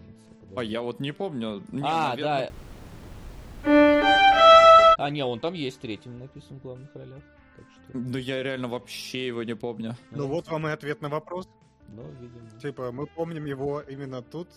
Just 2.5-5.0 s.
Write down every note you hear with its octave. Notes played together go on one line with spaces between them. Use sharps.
D4
G5
E5